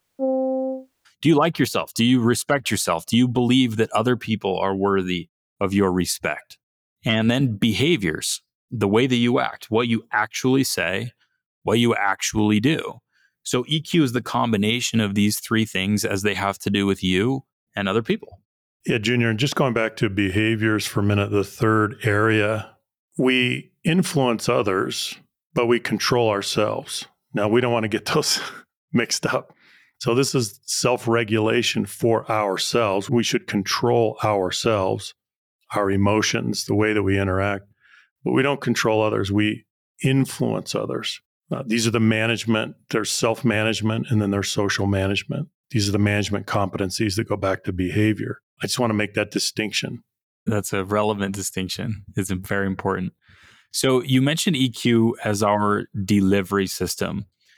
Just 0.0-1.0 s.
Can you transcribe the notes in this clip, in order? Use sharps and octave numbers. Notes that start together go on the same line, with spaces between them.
C4